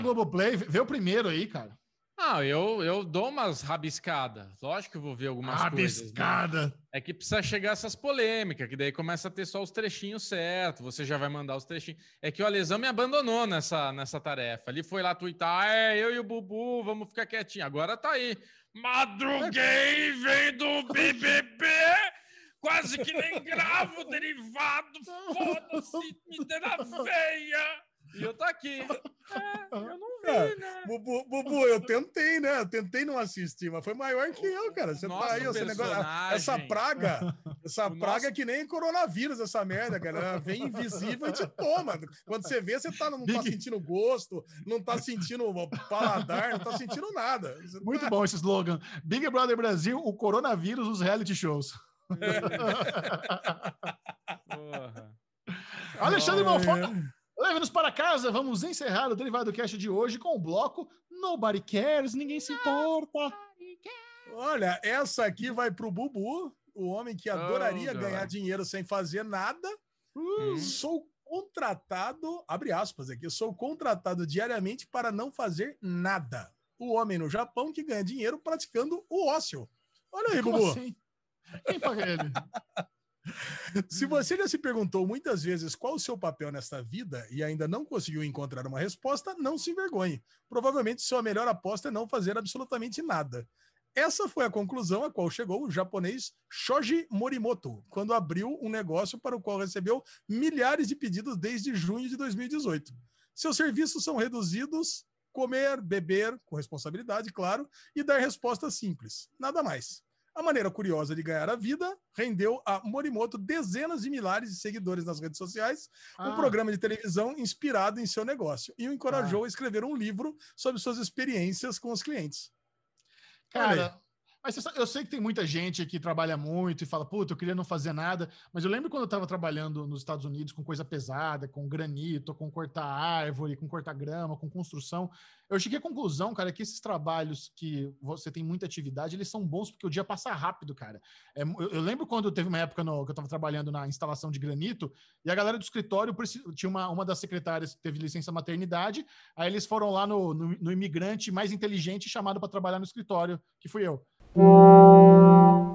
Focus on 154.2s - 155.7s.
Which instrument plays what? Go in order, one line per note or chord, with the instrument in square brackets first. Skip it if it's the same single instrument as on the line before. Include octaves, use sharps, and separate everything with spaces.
[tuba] F3 [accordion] G3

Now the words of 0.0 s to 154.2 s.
na Globoplay, vê o primeiro aí, cara. Ah, eu, eu dou umas rabiscadas. Lógico que eu vou ver algumas coisas. né? Rabiscada. É que precisa chegar essas polêmicas, que daí começa a ter só os trechinhos certos. Você já vai mandar os trechinhos. É que o Alesão me abandonou nessa, nessa tarefa. Ele foi lá twittar, "Ah, é, eu e o Bubu, vamos ficar quietinho. Agora tá aí. Madruguei, vem do BBB, quase que nem gravo o derivado, foda-se, me dê na veia. E eu tô aqui. É, eu não vi, É, né? Bubu, Bubu, eu tentei, né? Eu tentei não assistir, mas foi maior que eu, cara. Você Nossa, tá aí, esse negócio, personagem. essa praga, essa O praga nosso- é que nem coronavírus, essa merda, cara. Ela vem invisível e te toma. Quando você vê, você tá, não tá Big- sentindo gosto, não tá sentindo paladar, não tá sentindo nada. Você Muito tá- bom esse slogan. Big Brother Brasil, o coronavírus dos reality shows. Porra. Alexandre Ai, Malfoy, leve-nos para casa. Vamos encerrar o Derivado Cast de hoje com o bloco Nobody Cares, ninguém se importa. Olha, essa aqui vai pro Bubu, o homem que adoraria Oh, ganhar dinheiro sem fazer nada. Hum. Sou contratado, abre aspas aqui, sou contratado diariamente para não fazer nada. O homem no Japão que ganha dinheiro praticando o ócio. Olha aí, Como Bubu. assim? Quem paga ele? Se você já se perguntou muitas vezes qual o seu papel nesta vida e ainda não conseguiu encontrar uma resposta, não se envergonhe. Provavelmente sua melhor aposta é não fazer absolutamente nada. Essa foi a conclusão a qual chegou o japonês Shoji Morimoto, quando abriu um negócio para o qual recebeu milhares de pedidos desde junho de 2018. Seus serviços são reduzidos, comer, beber, com responsabilidade, claro, e dar respostas simples. Nada mais. A maneira curiosa de ganhar a vida rendeu a Morimoto dezenas de milhares de seguidores nas redes sociais, um Ah, programa de televisão inspirado em seu negócio, e o encorajou a escrever um livro sobre suas experiências com os clientes. Cara, mas eu sei que tem muita gente que trabalha muito e fala, puta, eu queria não fazer nada, mas eu lembro quando eu estava trabalhando nos Estados Unidos com coisa pesada, com granito, com cortar árvore, com cortar grama, com construção, eu cheguei à conclusão, cara, que esses trabalhos que você tem muita atividade, eles são bons porque o dia passa rápido, cara. É, eu, eu lembro quando teve uma época no- que eu estava trabalhando na instalação de granito e a galera do escritório tinha uma, uma das secretárias que teve licença maternidade, aí eles foram lá no, no, no imigrante mais inteligente chamado para trabalhar no escritório, que fui eu.